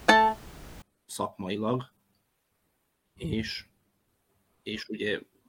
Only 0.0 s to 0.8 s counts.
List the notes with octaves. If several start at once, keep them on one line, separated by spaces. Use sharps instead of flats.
A3 A4 A5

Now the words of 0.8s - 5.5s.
szakmailag, és, és ugye